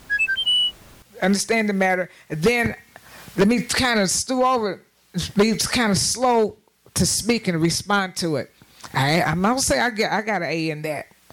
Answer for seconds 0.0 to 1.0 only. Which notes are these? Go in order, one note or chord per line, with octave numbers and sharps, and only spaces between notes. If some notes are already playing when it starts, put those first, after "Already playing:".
G#6
E7
G6
G7
F#7